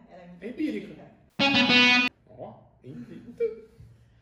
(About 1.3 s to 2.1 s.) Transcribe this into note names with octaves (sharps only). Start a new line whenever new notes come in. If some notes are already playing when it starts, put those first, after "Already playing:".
C#4
B3
B3